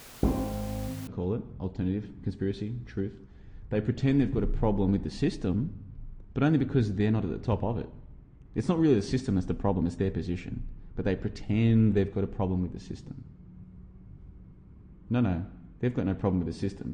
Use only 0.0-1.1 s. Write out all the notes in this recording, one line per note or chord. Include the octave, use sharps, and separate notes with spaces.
G#1 D3 C4